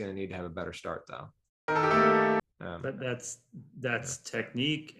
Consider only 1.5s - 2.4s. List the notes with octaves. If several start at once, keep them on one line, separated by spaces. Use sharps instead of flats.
D#3 A#4
A4
G4
A3 A4
A#3